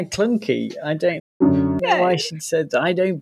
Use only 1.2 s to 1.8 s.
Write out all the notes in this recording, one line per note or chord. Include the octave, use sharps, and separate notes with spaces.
F#2 D3 F#3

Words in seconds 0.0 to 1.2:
of clunky. I don't